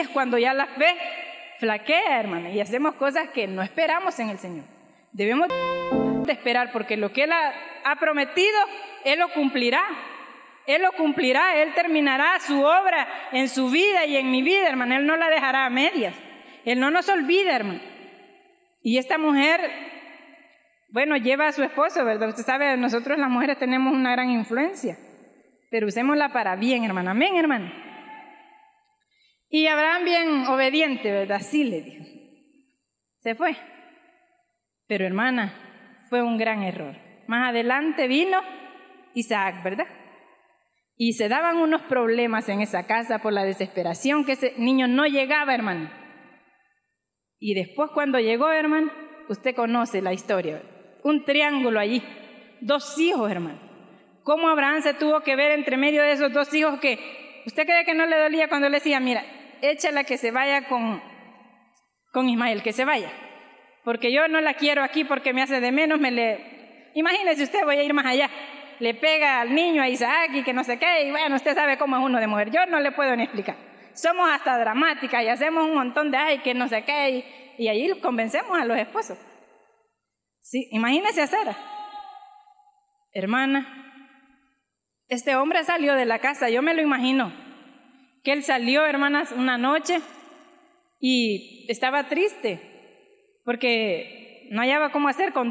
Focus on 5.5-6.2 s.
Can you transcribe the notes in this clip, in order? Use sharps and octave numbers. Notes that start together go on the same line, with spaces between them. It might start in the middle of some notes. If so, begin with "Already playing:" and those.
Already playing: F3 F4 C5
D#3 A3 C4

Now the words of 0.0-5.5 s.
es cuando ya la fe flaquea, hermana, y hacemos cosas que no esperamos en el Señor. Debemos